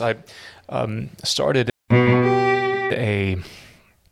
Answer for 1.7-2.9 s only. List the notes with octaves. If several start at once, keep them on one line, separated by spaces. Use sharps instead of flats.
B2
G4